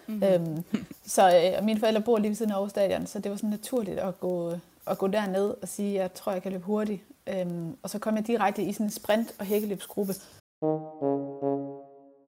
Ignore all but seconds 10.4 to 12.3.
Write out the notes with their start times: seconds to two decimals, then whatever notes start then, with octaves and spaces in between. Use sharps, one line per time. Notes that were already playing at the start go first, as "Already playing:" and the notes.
10.62 D#3
11.02 C#3
11.42 C#3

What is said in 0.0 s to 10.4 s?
Mm-hmm. Øhm, så øh, mine forældre bor lige ved siden af Aarhus Stadion, så det var sådan naturligt at gå, at gå derned og sige, at jeg tror, jeg kan løbe hurtigt. Øhm, og så kom jeg direkte i sådan en sprint- og hækkeløbsgruppe.